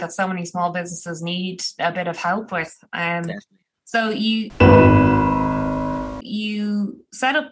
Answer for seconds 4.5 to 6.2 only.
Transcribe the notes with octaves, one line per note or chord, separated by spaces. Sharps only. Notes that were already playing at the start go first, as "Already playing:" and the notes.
G#1 B4 E7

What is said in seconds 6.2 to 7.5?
you set up